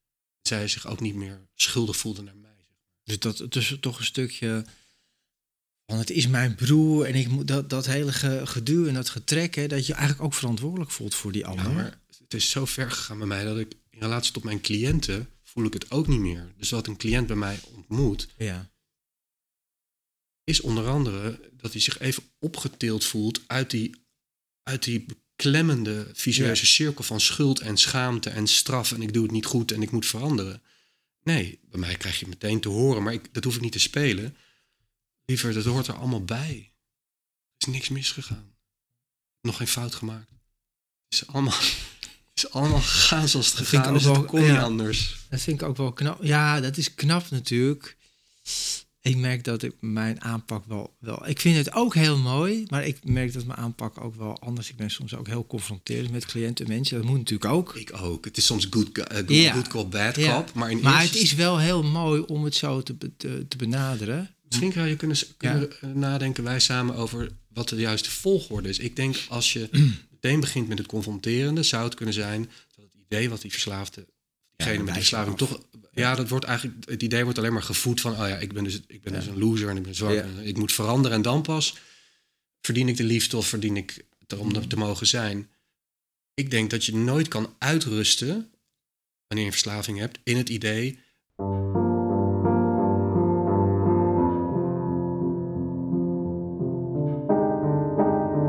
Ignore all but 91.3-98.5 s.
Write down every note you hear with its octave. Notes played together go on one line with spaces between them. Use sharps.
G2
F3 A#3
G2
F3 A#3
G2
F3 A#3
G2
F3 A#3
F2
C3 F3
F2
C3 F3
F2
C3 F3
F2
C3 F3
D3
G#3 D#4 G4
D3
G#3 D#4 G4
D3